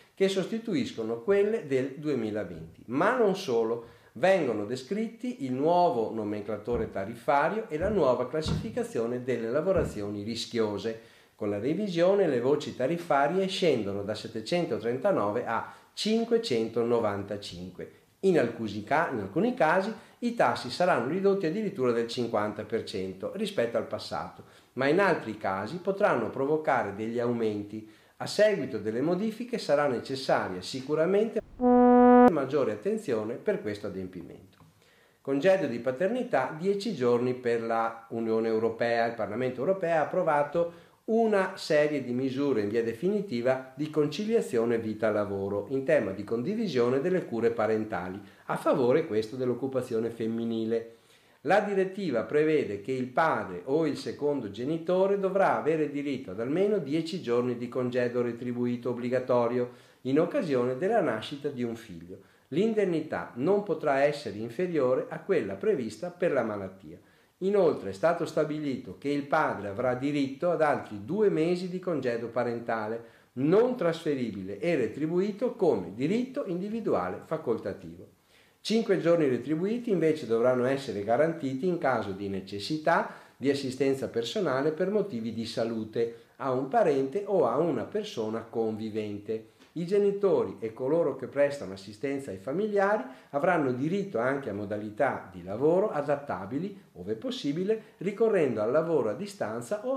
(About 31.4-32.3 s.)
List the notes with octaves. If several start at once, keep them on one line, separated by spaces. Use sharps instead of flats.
B3